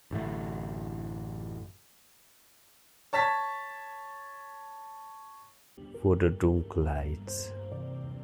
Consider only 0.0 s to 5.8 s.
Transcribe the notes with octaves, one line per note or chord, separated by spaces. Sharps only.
A1 F#2 D3 A3
C#5 A5 A6 B6